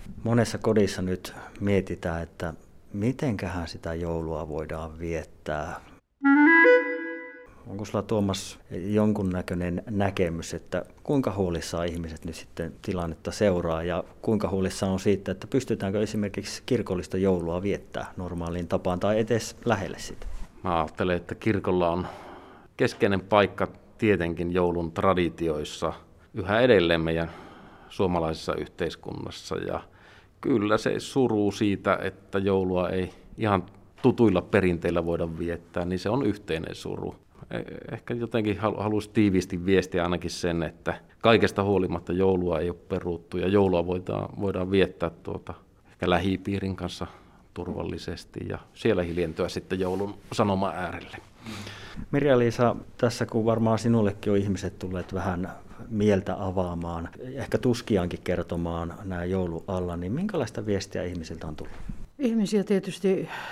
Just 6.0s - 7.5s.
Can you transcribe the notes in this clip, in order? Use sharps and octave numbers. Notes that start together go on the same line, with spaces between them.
C#4
D4
E4
B4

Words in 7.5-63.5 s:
Onko sulla Tuomas jonkunnäköinen näkemys, että kuinka huolissaan ihmiset nyt sitten tilannetta seuraa ja kuinka huolissaan on siitä, että pystytäänkö esimerkiksi kirkollista joulua viettää normaaliin tapaan tai edes lähelle sitä? Mä ajattelen, että kirkolla on keskeinen paikka tietenkin joulun traditioissa yhä edelleen meidän suomalaisessa yhteiskunnassa ja kyllä se suruu siitä, että joulua ei ihan tutuilla perinteillä voida viettää, niin se on yhteinen suru. E, ehkä jotenkin halusi tiiviisti viestiä ainakin sen, että kaikesta huolimatta joulua ei ole peruttu ja joulua voidaan, voidaan viettää tuota, ehkä lähipiirin kanssa turvallisesti ja siellä hiljentyä sitten joulun sanoma äärelle. Mirja-Liisa, tässä kun varmaan sinullekin on ihmiset tulleet vähän mieltä avaamaan, ehkä tuskiankin kertomaan nämä joulualla, niin minkälaista viestiä ihmisiltä on tullut? Ihmisiä tietysti